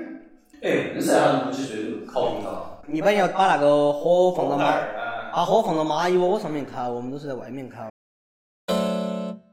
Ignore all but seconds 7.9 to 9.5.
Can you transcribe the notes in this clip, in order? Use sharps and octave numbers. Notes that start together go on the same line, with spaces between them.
F#3 A3 D4 A4 C5